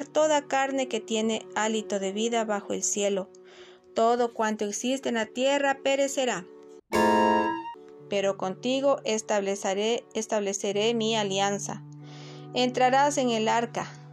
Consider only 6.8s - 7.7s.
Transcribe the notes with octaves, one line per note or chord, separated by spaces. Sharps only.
F2 G#2 A3 E4 F4 A#5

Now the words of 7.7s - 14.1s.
pero contigo estableceré, estableceré mi alianza. Entrarás en el arca,